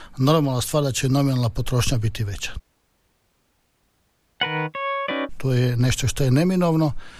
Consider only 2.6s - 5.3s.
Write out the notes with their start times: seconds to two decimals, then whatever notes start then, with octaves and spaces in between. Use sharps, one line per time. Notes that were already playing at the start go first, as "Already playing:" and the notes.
4.41 D#3 A#4 B4 F#5
4.75 C#5
5.08 C#4 D#4 F#4 B4 D5